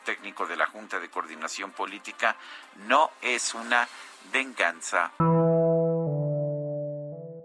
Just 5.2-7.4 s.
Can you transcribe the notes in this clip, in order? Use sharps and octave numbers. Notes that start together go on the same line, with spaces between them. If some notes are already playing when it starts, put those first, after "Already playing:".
Already playing: E3
D3
E3